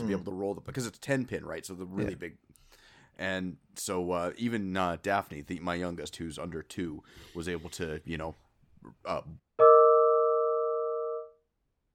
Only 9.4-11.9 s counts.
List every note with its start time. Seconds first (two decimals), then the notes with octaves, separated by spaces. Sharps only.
9.59 A#4 D#5 D6 E6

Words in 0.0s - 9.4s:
be able to roll the because it's ten pin, right? So the really Yeah. big. And so uh, even uh, Daphne, the, my youngest, who's under two, was able to you know, uh,